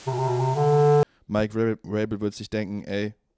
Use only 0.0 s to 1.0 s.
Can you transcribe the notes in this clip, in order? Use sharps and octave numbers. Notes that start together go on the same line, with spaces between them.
C3
B2
C3
B2
C3
D3